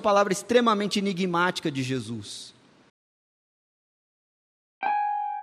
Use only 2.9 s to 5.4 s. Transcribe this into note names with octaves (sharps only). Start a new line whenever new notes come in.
G5 G#5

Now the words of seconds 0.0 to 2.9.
palavra extremamente enigmática de Jesus,